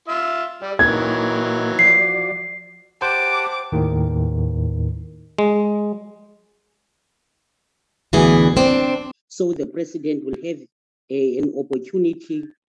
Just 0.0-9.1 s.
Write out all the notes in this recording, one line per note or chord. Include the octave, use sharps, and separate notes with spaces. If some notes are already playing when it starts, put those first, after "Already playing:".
F4 E5
G3 G4 D5
A#2 D#3 E3 F#3 A#3 D#4 G#6
F3 F#4 D5 C7
G4 C5 F#5 A5 D6
D#2 A2 D#3
G#3
D2 B2 E3 G#4
C4 D4